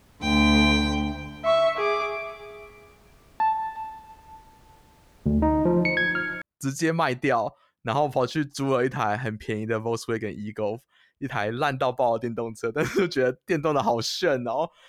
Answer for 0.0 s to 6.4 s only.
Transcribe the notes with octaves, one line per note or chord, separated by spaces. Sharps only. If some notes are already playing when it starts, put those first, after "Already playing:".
D2 G5
E5 C#6
G#4 D6
A5
D2
D#4
F3
C#7
G#6
F6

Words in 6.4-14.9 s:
直接卖掉，然后跑去租了一台很便宜的 Volkswagen E-Golf，一台烂到爆的电动车，但是就觉得电动的好炫，然后